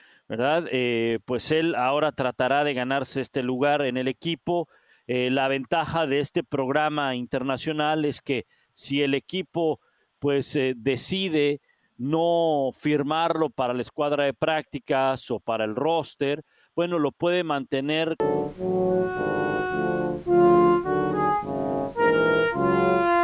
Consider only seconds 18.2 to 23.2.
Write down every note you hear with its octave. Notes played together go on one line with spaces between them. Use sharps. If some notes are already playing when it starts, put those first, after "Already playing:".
Already playing: G#1 F#2 D3 F#3 A4
A1 A2 F#3
F#4
G#1 G2 D3 F3
D2 D3 F3
D2 C#3 F3 F4
D#2 D3 F#3 F#4
G#4
G#1 F#2 C#3
A#1 G#2 E3 A#4
C#2 C#3 F#3 F4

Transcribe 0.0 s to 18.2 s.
¿verdad? Eh, pues él ahora tratará de ganarse este lugar en el equipo. Eh, la ventaja de este programa internacional es que si el equipo pues eh, decide no firmarlo para la escuadra de prácticas o para el roster, bueno, lo puede mantener